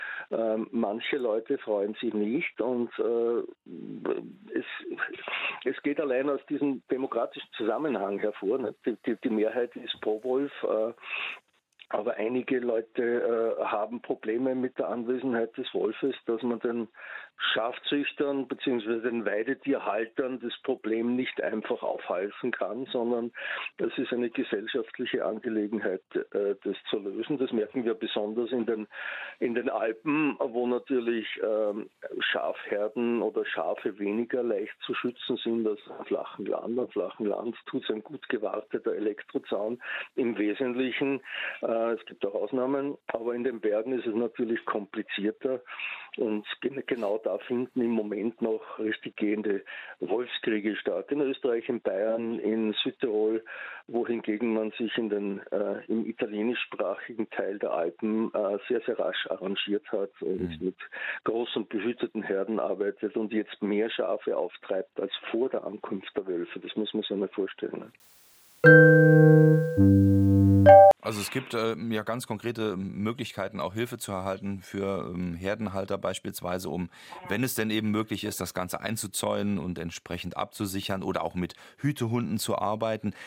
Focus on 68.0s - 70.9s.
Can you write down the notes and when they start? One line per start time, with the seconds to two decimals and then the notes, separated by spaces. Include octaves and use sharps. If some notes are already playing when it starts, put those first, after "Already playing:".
68.64 D#3 B4 G6
69.77 G2
70.66 D5 G5